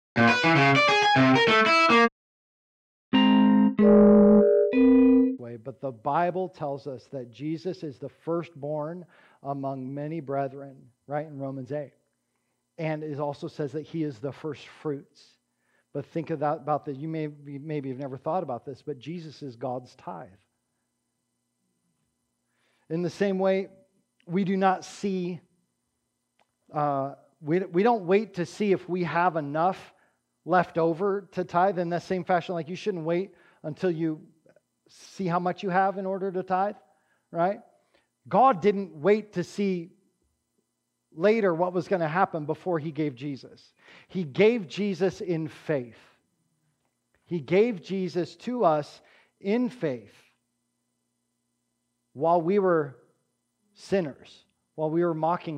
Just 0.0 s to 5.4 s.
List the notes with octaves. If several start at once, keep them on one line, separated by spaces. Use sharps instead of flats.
A#2
B4
E3
C#3
D5
G#4
G#5
C3
A#4
A3
E4
A#3
G#3 C4 A#5
G#3 G#4 A#4 D5
C4 A#4 B4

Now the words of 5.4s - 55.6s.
way, but the Bible tells us that Jesus is the firstborn among many brethren, right, in Romans 8. And it also says that he is the first fruits. But think that, about that. You may maybe have never thought about this, but Jesus is God's tithe. In the same way, we do not see, uh, we, we don't wait to see if we have enough left over to tithe in the same fashion. Like you shouldn't wait until you see how much you have in order to tithe, right? God didn't wait to see later what was going to happen before he gave Jesus. He gave Jesus in faith. He gave Jesus to us in faith while we were sinners, while we were mocking